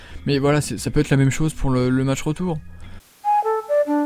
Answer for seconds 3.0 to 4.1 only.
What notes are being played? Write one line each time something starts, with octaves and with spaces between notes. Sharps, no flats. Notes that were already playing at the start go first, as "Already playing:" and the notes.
G#5
A4
D5
D4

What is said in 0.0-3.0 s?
Mais voilà, ça peut être la même chose pour le, match retour.